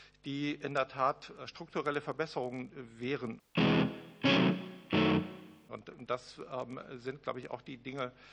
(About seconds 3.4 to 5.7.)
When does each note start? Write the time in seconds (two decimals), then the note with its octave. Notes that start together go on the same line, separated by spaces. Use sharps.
3.57 E2 C3 E3 G#3
4.24 C3 D#3 F#3 A3 C#4
4.93 F#2 D#3 F#3 A3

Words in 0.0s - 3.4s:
die in der Tat strukturelle Verbesserungen wären.